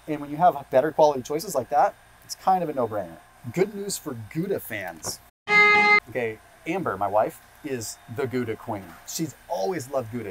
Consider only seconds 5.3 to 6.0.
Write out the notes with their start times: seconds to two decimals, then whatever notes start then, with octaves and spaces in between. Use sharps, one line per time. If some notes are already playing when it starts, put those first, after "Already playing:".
5.49 G#4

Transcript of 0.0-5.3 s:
And when you have better quality choices like that, it's kind of a no brainer. Good news for Gouda fans.